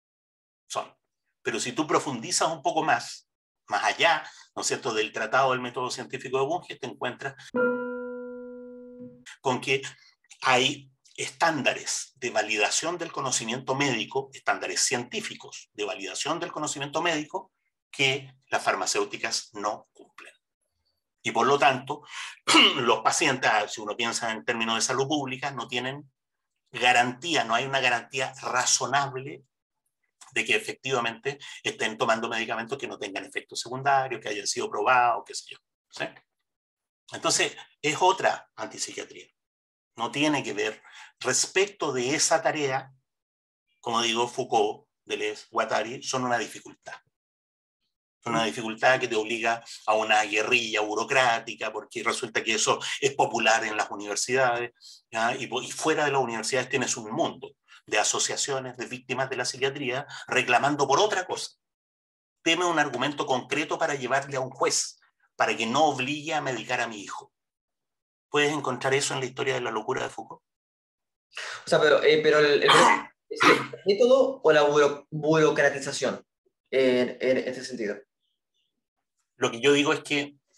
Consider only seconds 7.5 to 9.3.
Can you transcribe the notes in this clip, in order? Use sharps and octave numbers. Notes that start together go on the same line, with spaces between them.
B3 B4 F6